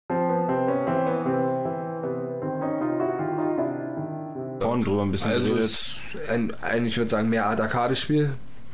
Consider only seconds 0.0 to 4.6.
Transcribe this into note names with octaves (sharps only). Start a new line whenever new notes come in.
F3 C4
B3
C3 C4
B3 C#4
E3 C4
B3
C3 C4
E3
C3 B3
D#3 C4
C#4 D#4
C3 D#4 F4
E4 F#4
D#3 F4 G4
D#4 F4
C3 D4 E4
D#3
C3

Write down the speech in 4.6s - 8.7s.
vorhin drüber ein bisschen Also geredet. ein, ein, ich würde sagen, mehr Art Arcade-Spiel.